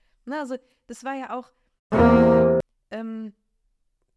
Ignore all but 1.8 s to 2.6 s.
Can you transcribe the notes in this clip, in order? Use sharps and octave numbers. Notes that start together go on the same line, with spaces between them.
E2 C3 A#3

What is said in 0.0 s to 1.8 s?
Na, also das war ja auch